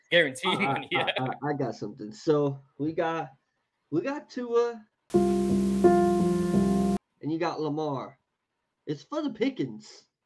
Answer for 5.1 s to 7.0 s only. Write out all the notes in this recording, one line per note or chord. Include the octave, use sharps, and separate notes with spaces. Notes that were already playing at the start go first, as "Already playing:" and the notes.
C2 F4
C2
F3 F4
F3
C2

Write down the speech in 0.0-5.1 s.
Guaranteed I, money. Yeah. I, I, I got something. So we got we got Tua